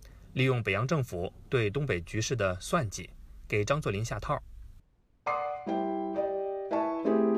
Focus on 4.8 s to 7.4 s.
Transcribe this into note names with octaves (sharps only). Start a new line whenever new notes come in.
D5 F#5 C6 D6 D#6 C7
G3 E4 C5 G5
G4 D5 D#5 G5
E4 B4 E5 G#5 A5 C#6
A3 C4 E4 G4 G#4